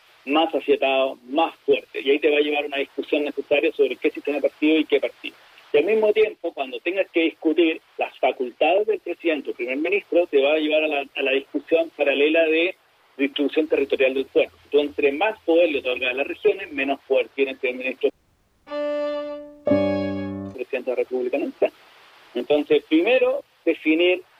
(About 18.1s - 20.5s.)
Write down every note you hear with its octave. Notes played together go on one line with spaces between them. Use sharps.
D4 D5
G2 C#5 D5 G#5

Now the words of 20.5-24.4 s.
presidente de la República. Entonces, primero, definir